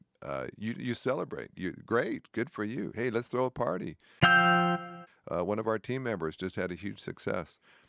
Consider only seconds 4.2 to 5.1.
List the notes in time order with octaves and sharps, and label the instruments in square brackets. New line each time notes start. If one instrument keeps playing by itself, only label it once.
[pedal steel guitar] F3 F5 G5 E6 G6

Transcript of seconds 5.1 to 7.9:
Uh, one of our team members just had a huge success.